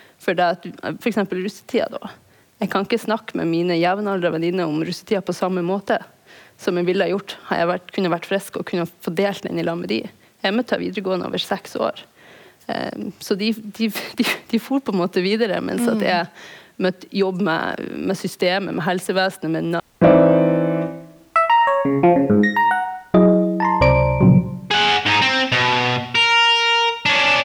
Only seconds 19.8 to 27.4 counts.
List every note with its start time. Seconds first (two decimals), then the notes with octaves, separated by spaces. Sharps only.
20.01 E3 C4 D#4 D5 E5
21.36 E5
21.50 A#5
21.67 C#5
21.85 C#3
22.03 F3
22.16 C#3
22.30 G#2
22.43 A#6
22.56 A#5
22.71 F#5
23.14 F#3 E4 G#4 D#5
23.60 A5 A#5 C6
23.81 C#2 C3 C5 D5 A#5 D7
24.21 A#2 C#3 F3 F#3
24.71 G#4 F#5
25.06 G#2 D#4
25.22 C4
25.52 B2
26.15 A#4
27.06 C#4 D4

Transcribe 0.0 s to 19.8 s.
For f.eks. russetida da. jeg kan ikke snakke med mine jevnaldrende venninner om russetida på samme måte som jeg ville ha gjort har jeg vært, kunne vært frisk og kunne få delt den i lag med de. Jeg møtte henne videregående over seks år. Um, så de, de, de, de for på en måte videre, mens mm. at jeg møtte jobb med, med, systemet, med helsevesenet, med,